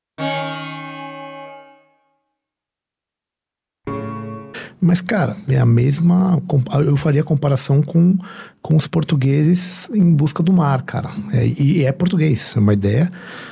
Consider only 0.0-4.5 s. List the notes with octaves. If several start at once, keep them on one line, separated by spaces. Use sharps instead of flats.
D#3 C#4
A2 C#3